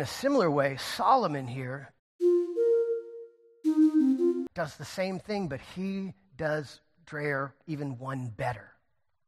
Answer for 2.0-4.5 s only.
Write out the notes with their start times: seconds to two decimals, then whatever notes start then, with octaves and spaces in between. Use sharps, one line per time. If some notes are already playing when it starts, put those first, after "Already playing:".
2.21 F4
2.56 A#4
3.65 D#4
3.81 D#4
3.99 C4
4.18 F4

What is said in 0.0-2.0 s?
a similar way, Solomon here